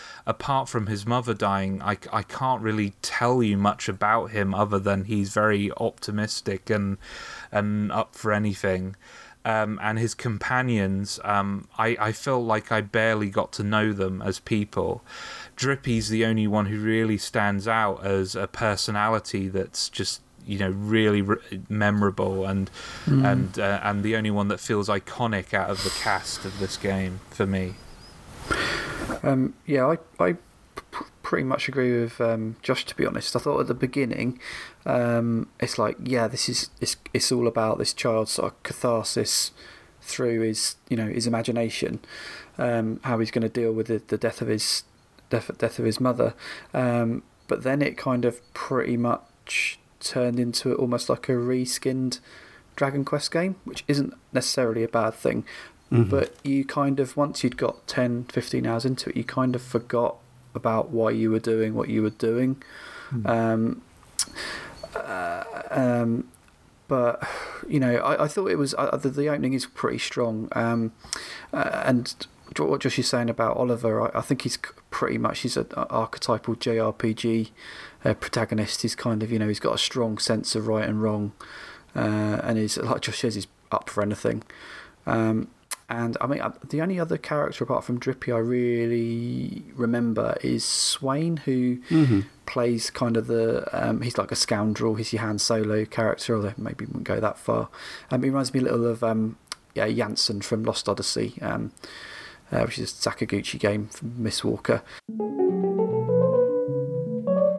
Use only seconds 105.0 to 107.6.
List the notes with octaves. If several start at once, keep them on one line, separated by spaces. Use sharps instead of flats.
A3
G#4
C#4
F#4
F#3 G4
G4
A3
A4
B2 A4
F3 B4
C5
A#3
B4
D4
C#3
E3
A3
F#3 C#5
D5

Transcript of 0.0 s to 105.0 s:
apart from his mother dying, I, I can't really tell you much about him other than he's very optimistic and and up for anything um, and his companions, um, I, I feel like I barely got to know them as people. Drippy's the only one who really stands out as a personality that's just you know really re- memorable and mm. and uh, and the only one that feels iconic out of the cast of this game for me. Um, yeah, I, I pretty much agree with um, Josh. To be honest, I thought at the beginning, um, it's like, yeah, this is it's it's all about this child's sort of catharsis through his you know his imagination, um, how he's going to deal with the, the death of his death, death of his mother. Um, but then it kind of pretty much turned into almost like a reskinned Dragon Quest game, which isn't necessarily a bad thing. Mm-hmm. But you kind of, once you'd got 10, 15 hours into it, you kind of forgot about why you were doing what you were doing. Mm. Um, uh, um, but you know, I, I thought it was uh, the, the, opening is pretty strong. Um, uh, and what Josh is saying about Oliver, I, I think he's pretty much he's an archetypal JRPG uh, protagonist. He's kind of you know he's got a strong sense of right and wrong, uh, and he's like Josh says, he's up for anything. Um, and I mean, uh, the only other character apart from Drippy I really remember is Swain, who mm-hmm. plays kind of the. Um, he's like a scoundrel. He's your Han Solo character, although maybe wouldn't go that far. Um, he reminds me a little of um, yeah, Jansen from Lost Odyssey. Um, uh, which is a Sakaguchi game from Mistwalker.